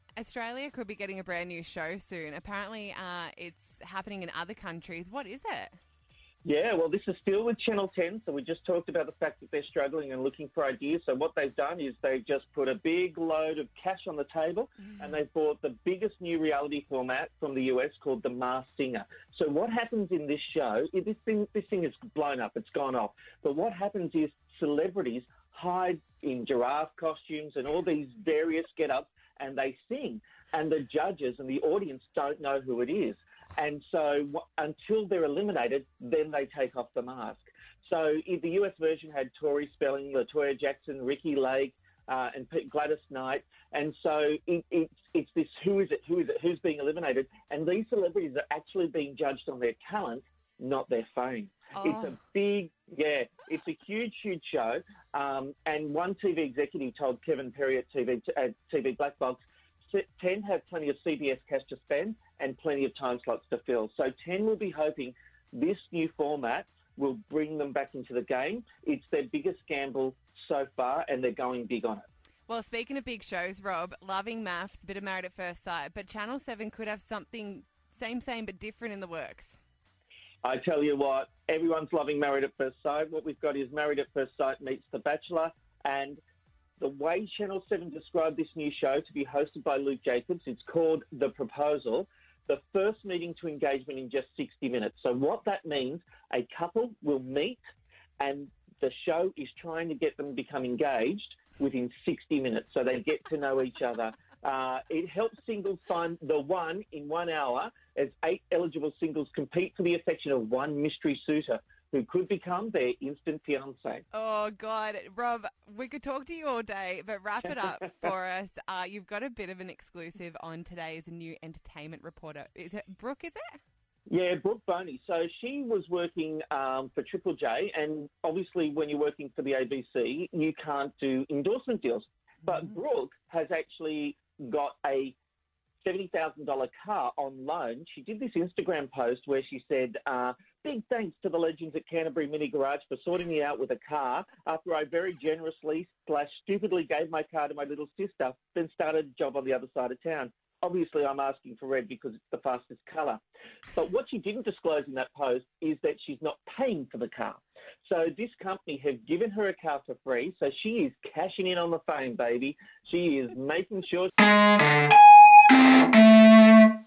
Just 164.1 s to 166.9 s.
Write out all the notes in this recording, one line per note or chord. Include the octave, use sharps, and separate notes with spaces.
G#3
D3
G#5
E2 C4
A3